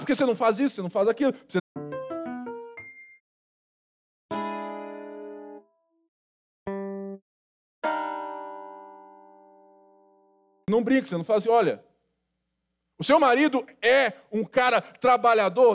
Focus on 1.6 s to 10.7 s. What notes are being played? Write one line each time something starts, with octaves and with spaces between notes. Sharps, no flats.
D3
C5
E4
B3
A#4
C7
G#3 D4 E4 G#4
G3
G3 D4 D#4 F5